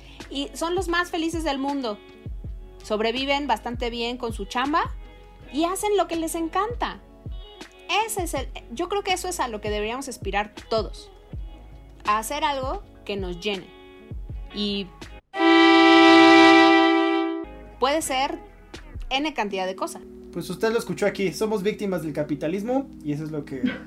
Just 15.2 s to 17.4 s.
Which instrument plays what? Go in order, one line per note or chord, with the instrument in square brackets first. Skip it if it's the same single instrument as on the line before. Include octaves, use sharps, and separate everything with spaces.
[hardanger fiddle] E4 G4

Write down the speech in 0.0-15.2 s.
y son los más felices del mundo. Sobreviven bastante bien con su chamba y hacen lo que les encanta. Ese es el, yo creo que eso es a lo que deberíamos aspirar todos. A hacer algo que nos llene. Y